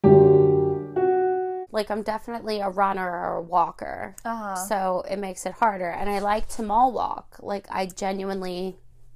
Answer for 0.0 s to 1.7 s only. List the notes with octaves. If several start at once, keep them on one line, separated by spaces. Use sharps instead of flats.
F#2 D3 F#3 G4
F#4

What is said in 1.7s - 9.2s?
Like, I'm definitely a runner or a walker. Uh-huh. So it makes it harder. And I like to mall walk. Like, I genuinely